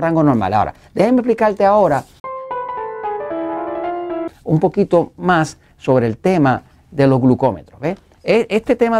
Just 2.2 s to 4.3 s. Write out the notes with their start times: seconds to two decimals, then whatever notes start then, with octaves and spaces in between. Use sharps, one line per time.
2.24 C5 C6
2.51 B4 B5
2.69 B5
2.77 A4 A5
3.03 G#4 G#5
3.20 D5
3.30 E4 E5
3.50 G#5
3.57 F4 F5
3.67 D5
3.75 E5
3.83 F4 F5
4.10 E4 E5